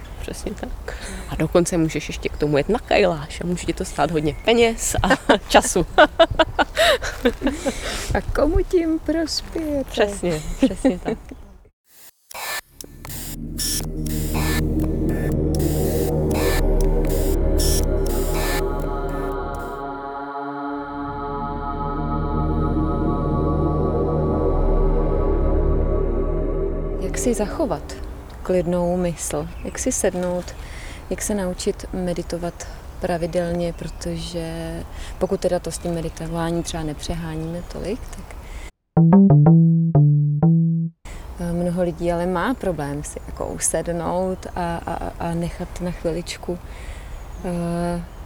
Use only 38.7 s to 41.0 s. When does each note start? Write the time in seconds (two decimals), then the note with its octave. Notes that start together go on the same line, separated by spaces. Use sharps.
38.97 E3
39.13 G3
39.30 D3
39.46 E3
39.95 D3
40.43 E3